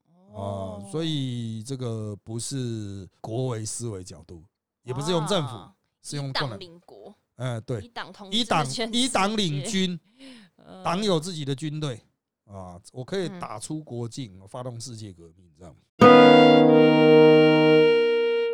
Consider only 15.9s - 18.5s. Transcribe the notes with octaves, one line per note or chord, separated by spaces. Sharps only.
D#3 B3 C#4 B4 F5
A#4